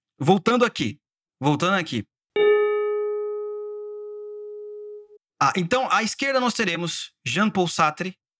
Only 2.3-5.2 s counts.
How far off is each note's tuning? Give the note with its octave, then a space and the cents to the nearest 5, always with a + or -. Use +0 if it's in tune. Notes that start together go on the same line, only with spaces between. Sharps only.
G#4 +10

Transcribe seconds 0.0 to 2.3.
Voltando aqui. Voltando aqui.